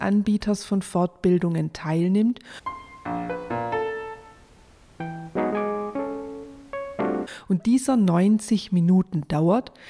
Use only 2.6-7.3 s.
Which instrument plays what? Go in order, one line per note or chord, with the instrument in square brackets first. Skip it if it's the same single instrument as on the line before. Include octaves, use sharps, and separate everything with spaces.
[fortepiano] C6
A#1
B4
A#2
A4
[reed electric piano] E3 G5
F#3 G#3 B3 D#4 F#4 G#4
G#3 G#5 D6
C#4 A4
C#5
G3 A3 C4 D4 F4 F#4